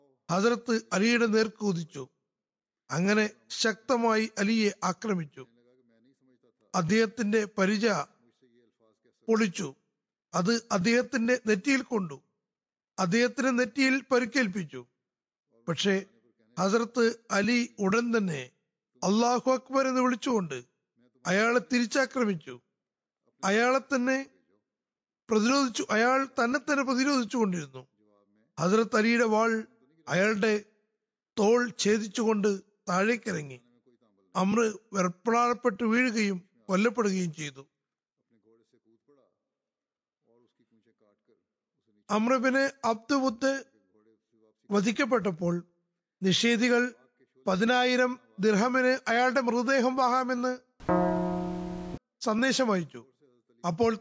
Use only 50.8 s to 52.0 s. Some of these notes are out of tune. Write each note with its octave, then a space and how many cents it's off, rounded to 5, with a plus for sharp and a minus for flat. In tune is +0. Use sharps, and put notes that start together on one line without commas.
F3 +40 E4 -45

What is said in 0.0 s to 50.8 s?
ഹസരത്ത് അലിയുടെ നേർക്ക് കുതിച്ചു. അങ്ങനെ ശക്തമായി അലിയെ ആക്രമിച്ചു. അദ്ദേഹത്തിന്റെ പരിച പൊളിച്ചു. അത് അദ്ദേഹത്തിന്റെ നെറ്റിയിൽ കൊണ്ടു. അദ്ദേഹത്തിന്റെ നെറ്റിയിൽ പരിക്കേൽപ്പിച്ചു. പക്ഷേ ഹസരത്ത് അലി ഉടൻ തന്നെ അള്ളാഹു അക്ബർ എന്ന് വിളിച്ചുകൊണ്ട് അയാളെ തിരിച്ചാക്രമിച്ചു. അയാളെ തന്നെ പ്രതിരോധിച്ചു അയാൾ തന്നെ തന്നെ പ്രതിരോധിച്ചു കൊണ്ടിരുന്നു ഹസരത്ത് അലിയുടെ വാൾ അയാളുടെ തോൾ ഛേദിച്ചുകൊണ്ട് താഴേക്കിറങ്ങി. അമ്ര വെർപ്പളാളപ്പെട്ട് വീഴുകയും കൊല്ലപ്പെടുകയും ചെയ്തു. അമ്രബിന് അബ്ദുബുദ്ധ് വധിക്കപ്പെട്ടപ്പോൾ നിഷേധികൾ പതിനായിരം ദിർഹമിന് അയാളുടെ മൃതദേഹം വാങ്ങാമെന്ന്